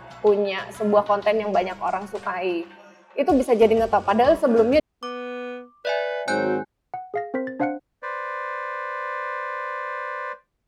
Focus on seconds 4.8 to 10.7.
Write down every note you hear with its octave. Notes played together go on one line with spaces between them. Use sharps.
B3 D6
B4 D5 E5 G#5
G#1 F#3 C4 G#5 F#6 G6
F#5
G#4 F5 A#6
C4 A#4 C5 B6
A6
D4 C5 F5 F#5 F#6 C#7
B4 C5 D5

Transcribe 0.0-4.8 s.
punya sebuah konten yang banyak orang sukai. Itu bisa jadi ngetop. Padahal sebelumnya